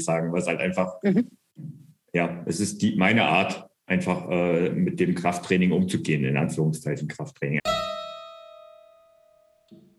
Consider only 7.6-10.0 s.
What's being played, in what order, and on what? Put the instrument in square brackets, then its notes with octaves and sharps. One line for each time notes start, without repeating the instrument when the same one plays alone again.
[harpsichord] D#5 E5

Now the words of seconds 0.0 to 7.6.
sagen, weil es halt einfach, mhm. ja, es ist die, meine Art, einfach äh, mit dem Krafttraining umzugehen, in Anführungszeichen Krafttraining,